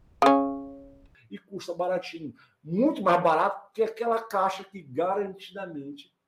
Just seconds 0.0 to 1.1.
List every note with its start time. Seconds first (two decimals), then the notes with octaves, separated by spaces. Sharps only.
0.22 C#3 C#4